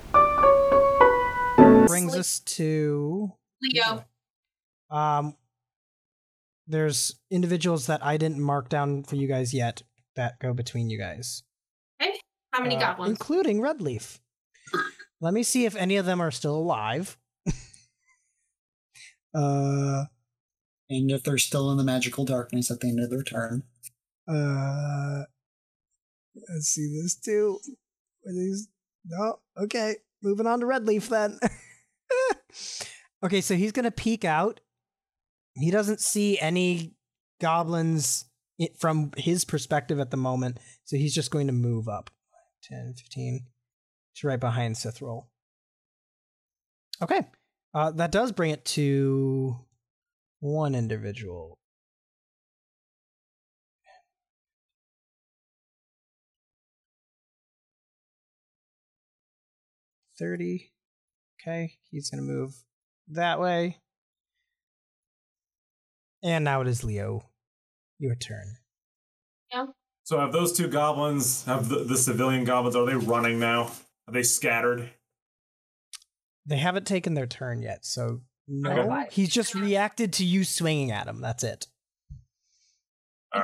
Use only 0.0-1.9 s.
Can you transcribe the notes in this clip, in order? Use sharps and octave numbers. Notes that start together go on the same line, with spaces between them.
D5 D6
D6
C#5 C#6
C#5 C#6
B4 B5
B2 A3 C#4 A4 A5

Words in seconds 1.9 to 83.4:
brings like- us to Leo. Um, there's individuals that I didn't mark down for you guys yet that go between you guys, Okay. How many Uh, goblins? including Redleaf. Let me see if any of them are still alive. uh, And if they're still in the magical darkness at the end of their turn. uh, let's see this too. Are these? No. Okay, moving on to Redleaf then. okay, so he's gonna peek out. He doesn't see any goblins from his perspective at the moment, so he's just going to move up 10, 15 to right behind Cithril. Okay, uh, that does bring it to one individual. Thirty. Okay, he's gonna move that way. And now it is Leo. Your turn. Yeah. So have those two goblins, have the, the civilian goblins, are they running now? Are they scattered? They haven't taken their turn yet, so no. He's just reacted to you swinging at him. That's it. All